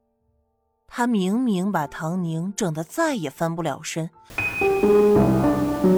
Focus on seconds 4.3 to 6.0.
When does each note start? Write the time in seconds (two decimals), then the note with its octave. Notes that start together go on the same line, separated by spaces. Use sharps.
4.38 D#7
4.61 G4
4.83 G#3
5.16 C2
5.44 D4
5.84 F#3